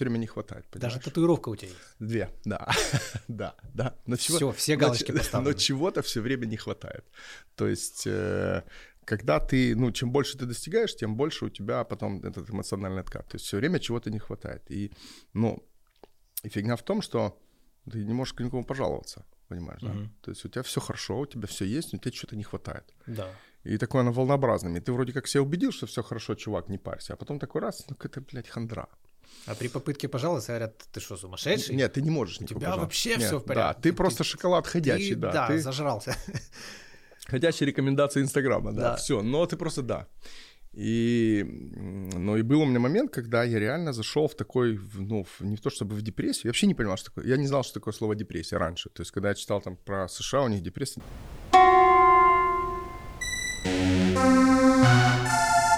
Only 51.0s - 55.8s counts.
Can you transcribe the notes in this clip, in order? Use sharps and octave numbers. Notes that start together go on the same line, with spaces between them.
F4 F#4
B6
F#2
C4
B2 F#5
F5 A5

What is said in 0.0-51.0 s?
время не хватает, Даже понимаешь? татуировка у тебя есть. Две, да, да, да. Но Всё, все но галочки ч- поставлены. Но чего-то все время не хватает. То есть, э, когда ты, ну, чем больше ты достигаешь, тем больше у тебя потом этот эмоциональный откат. То есть все время чего-то не хватает. И, ну, и фигня в том, что ты не можешь к никому пожаловаться, понимаешь, да? То есть у тебя все хорошо, у тебя все есть, но тебе что-то не хватает. Да. И такое оно волнообразным. И ты вроде как себя убедил, что все хорошо, чувак, не парься. А потом такой раз, ну, какая-то, блядь, хандра. А при попытке пожаловаться говорят, ты что, сумасшедший? Нет, ты не можешь никого тебя пожаловаться. вообще Нет, всё в порядке. Да, ты просто шоколад Ты, ходячий, да. да, ты зажрался. ходячие рекомендации Инстаграма, да, Да. все. Но ты просто да. И, ну, и был у меня момент, когда я реально зашел в такой, ну, не в то чтобы в депрессию, я вообще не понимал, что такое, я не знал, что такое слово депрессия раньше. То есть, когда я читал там про США, у них депрессия,